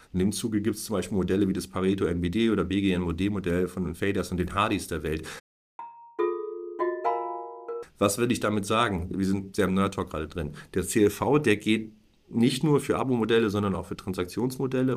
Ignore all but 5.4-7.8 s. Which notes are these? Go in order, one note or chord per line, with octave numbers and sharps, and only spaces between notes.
A#5
F4 G#4 A4 D#6
F4 F#4 D#5
A#4 F5 G#5 A#5 B5
A#4